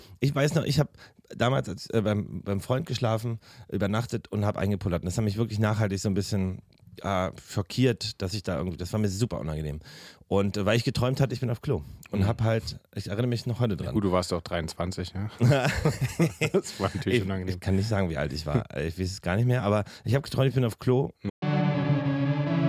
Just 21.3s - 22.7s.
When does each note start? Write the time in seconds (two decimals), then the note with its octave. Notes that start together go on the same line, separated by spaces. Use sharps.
21.42 D3 F#3
21.64 D3
21.74 C#3
21.84 D3
21.94 C#3
22.05 C#3
22.25 D3
22.46 C#3 E3